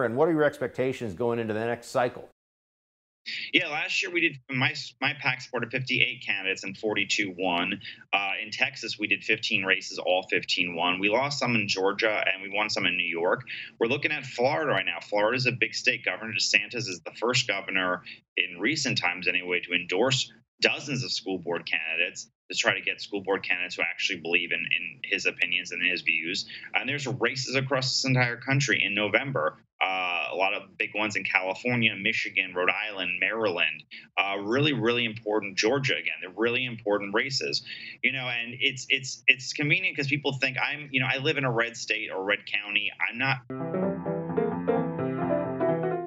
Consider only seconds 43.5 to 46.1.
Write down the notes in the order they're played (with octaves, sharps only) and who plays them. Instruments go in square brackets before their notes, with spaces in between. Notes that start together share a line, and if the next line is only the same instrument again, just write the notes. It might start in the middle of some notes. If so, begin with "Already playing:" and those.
Already playing: [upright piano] C3
E3
F#3
F2 G3
E3 G3
F2
G#3 A#3
F2
A#3 C4
E3
C3
F2 F4
D4 E4
C3
E4 F#4
E3
F#4
F4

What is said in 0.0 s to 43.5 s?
And what are your expectations going into the next cycle? Yeah, last year we did my my PAC supported 58 candidates and 42 won. Uh, in Texas, we did 15 races, all 15 won. We lost some in Georgia and we won some in New York. We're looking at Florida right now. Florida is a big state. Governor DeSantis is the first governor in recent times, anyway, to endorse dozens of school board candidates to try to get school board candidates who actually believe in, in his opinions and his views. And there's races across this entire country in November uh, a lot of big ones in California, Michigan, Rhode Island, Maryland. Uh, really, really important. Georgia again. They're really important races, you know. And it's it's it's convenient because people think I'm, you know, I live in a red state or red county. I'm not.